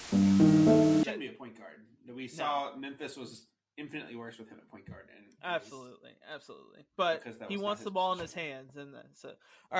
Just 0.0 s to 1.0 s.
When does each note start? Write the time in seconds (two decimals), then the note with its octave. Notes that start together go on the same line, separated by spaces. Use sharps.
0.12 G2
0.40 D#3
0.67 A3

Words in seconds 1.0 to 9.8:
shouldn't that... be a point guard. We saw no. Memphis was infinitely worse with him at point guard. And absolutely, absolutely. But he wants the ball position. in his hands, and then, so all